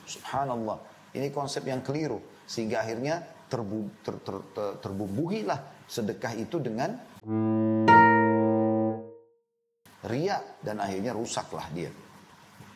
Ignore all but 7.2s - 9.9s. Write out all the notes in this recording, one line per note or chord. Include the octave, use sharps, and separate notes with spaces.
A2
A#4